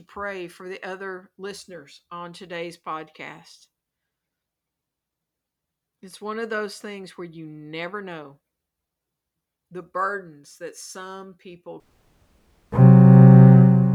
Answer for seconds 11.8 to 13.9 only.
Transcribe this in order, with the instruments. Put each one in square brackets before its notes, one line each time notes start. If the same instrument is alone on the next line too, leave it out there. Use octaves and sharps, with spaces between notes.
[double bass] C3 F#3